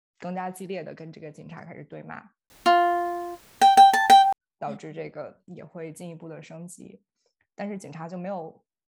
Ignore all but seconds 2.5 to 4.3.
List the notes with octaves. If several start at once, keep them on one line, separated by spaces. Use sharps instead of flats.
F4
G5
G5
A5
G5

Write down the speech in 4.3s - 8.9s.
导致这个也会进一步的升级，但是警察就没有。